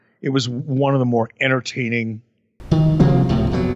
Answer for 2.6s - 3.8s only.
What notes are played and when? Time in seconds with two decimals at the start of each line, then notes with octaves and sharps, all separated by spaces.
2.71 D#3
3.00 C3 F3 A#3 C4
3.29 C#2 A2 C3
3.51 F2 B2 F#3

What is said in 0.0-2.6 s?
it was one of the more entertaining